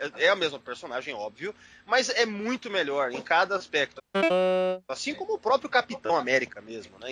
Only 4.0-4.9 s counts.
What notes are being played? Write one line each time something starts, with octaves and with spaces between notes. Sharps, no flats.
G3
E4
F#3